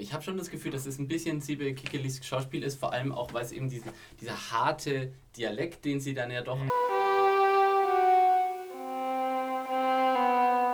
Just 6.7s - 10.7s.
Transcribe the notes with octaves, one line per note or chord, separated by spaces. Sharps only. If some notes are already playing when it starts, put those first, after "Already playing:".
Already playing: B4
G4
F#4
C4
C4
B3